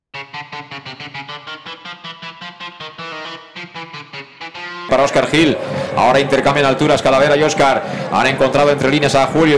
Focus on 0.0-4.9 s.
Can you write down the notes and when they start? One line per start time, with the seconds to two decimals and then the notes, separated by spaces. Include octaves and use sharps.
0.15 C#3
0.34 D3
0.53 D3
0.71 C#3
0.86 C3
1.00 D3
1.15 C#3
1.29 D3
1.47 D#3
1.66 E3
1.85 F3
2.04 E3
2.23 E3
2.41 F3
2.60 F3
2.80 D#3
2.99 E3
3.12 D#3
3.25 E3
3.56 F3
3.75 E3
3.94 D3
4.13 C#3
4.41 E3
4.55 F3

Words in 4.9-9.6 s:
Para Oscar Gil. Ahora intercambian alturas Calavera y Oscar. Han encontrado entre líneas a Julio.